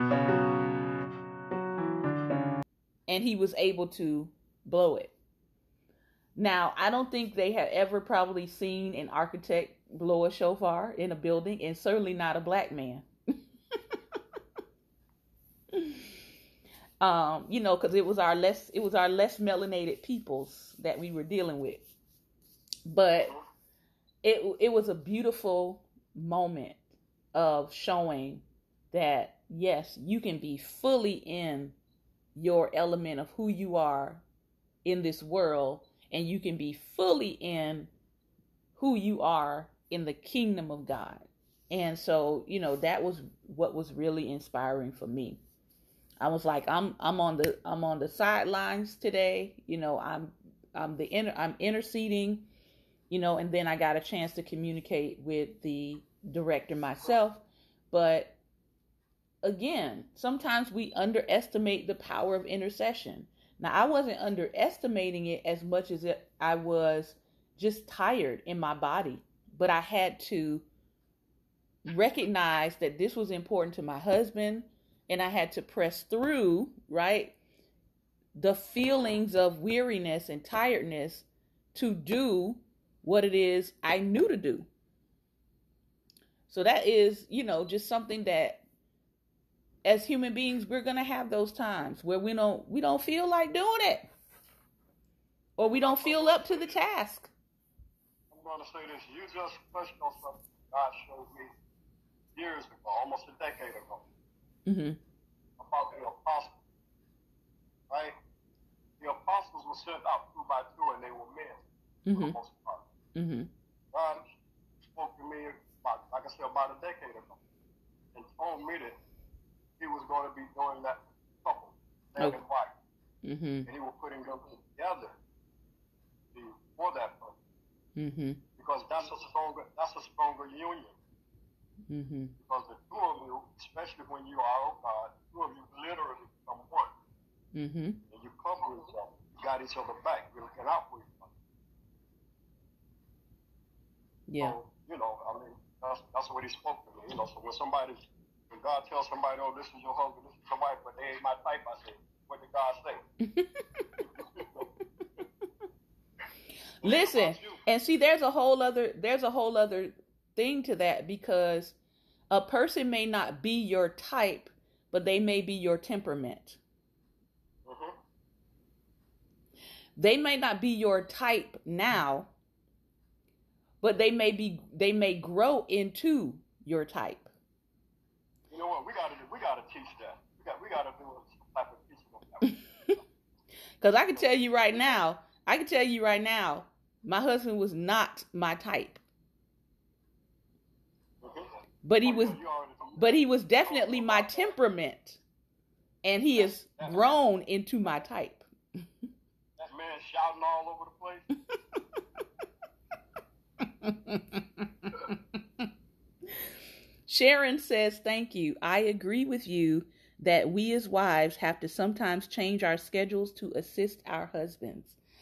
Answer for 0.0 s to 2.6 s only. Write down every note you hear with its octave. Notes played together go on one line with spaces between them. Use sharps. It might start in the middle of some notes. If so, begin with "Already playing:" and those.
Already playing: B2 B3
C#3 C#4
F#3 F#4
F#3 F#4
E3 E4
D3 D4
C#3 C#4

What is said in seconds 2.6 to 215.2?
and he was able to blow it. Now, I don't think they have ever probably seen an architect blow a shofar in a building, and certainly not a black man. um, you know, because it was our less it was our less melanated peoples that we were dealing with. But it it was a beautiful moment of showing that yes, you can be fully in your element of who you are in this world, and you can be fully in who you are in the kingdom of God. And so, you know, that was what was really inspiring for me. I was like, I'm I'm on the I'm on the sidelines today. You know, I'm I'm the inter, I'm interceding, you know, and then I got a chance to communicate with the director myself. But again, sometimes we underestimate the power of intercession. Now, I wasn't underestimating it as much as it, I was just tired in my body, but I had to recognize that this was important to my husband and I had to press through, right? The feelings of weariness and tiredness to do what it is I knew to do. So that is, you know, just something that as human beings, we're gonna have those times where we don't we don't feel like doing it, or we don't feel up to the task. I'm gonna say this: you just touched on something God showed me years ago, almost a decade ago, mm-hmm. about the apostles. Right? The apostles were sent out two by two, and they were men mm-hmm. for the most part. Mm-hmm. God spoke to me about, like I said, about a decade ago, and told me that he was going to be doing that couple, man okay. and wife. Mm-hmm. And he was putting them together for that purpose. Mm-hmm. Because that's a stronger that's a stronger union. Mm-hmm. Because the two of you, especially when you are of God, the two of you literally become one. Mm-hmm. And you cover each other. You got each other back. You're looking out for each other. Yeah. So, you know, I mean, that's, that's what he spoke to me. You know, so when somebody's God tells somebody, "Oh, this is your husband, this is your wife," but they ain't my type, I say, "What did God say?" Listen, and see, there's a whole other there's a whole other thing to that because a person may not be your type, but they may be your temperament. Mm-hmm. They may not be your type now, but they may be they may grow into your type. You know what? We gotta we gotta teach that. We got we gotta do some type of teaching. Because I can tell you right now, I can tell you right now, my husband was not my type. Mm-hmm. But he Oh, was you- you already- but he was definitely my temperament. And he has grown into my type. That man shouting all over the place. Sharon says, Thank you. I agree with you that we as wives have to sometimes change our schedules to assist our husbands.